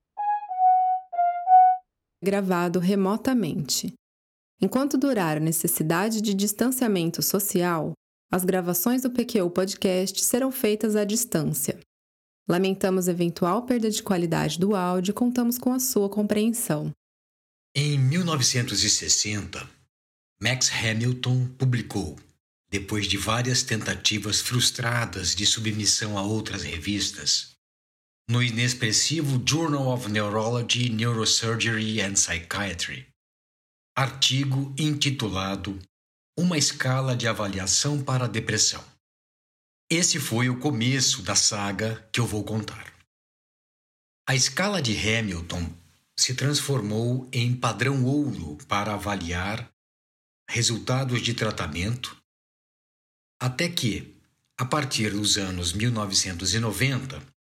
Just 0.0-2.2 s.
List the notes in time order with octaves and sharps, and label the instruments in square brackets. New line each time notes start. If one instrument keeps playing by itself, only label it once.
[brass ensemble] G#5
F#5
F5
F#5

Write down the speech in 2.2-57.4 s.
gravado remotamente. Enquanto durar a necessidade de distanciamento social, as gravações do PQU Podcast serão feitas à distância. Lamentamos eventual perda de qualidade do áudio e contamos com a sua compreensão. Em 1960, Max Hamilton publicou, depois de várias tentativas frustradas de submissão a outras revistas, no inexpressivo Journal of Neurology, Neurosurgery and Psychiatry, artigo intitulado Uma escala de avaliação para a depressão. Esse foi o começo da saga que eu vou contar. A escala de Hamilton se transformou em padrão ouro para avaliar resultados de tratamento, até que, a partir dos anos 1990,